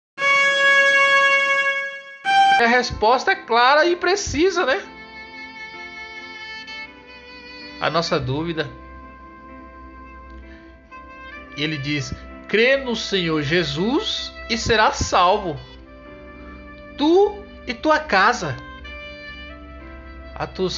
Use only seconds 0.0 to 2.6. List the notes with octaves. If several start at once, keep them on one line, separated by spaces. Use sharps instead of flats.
C#5
G5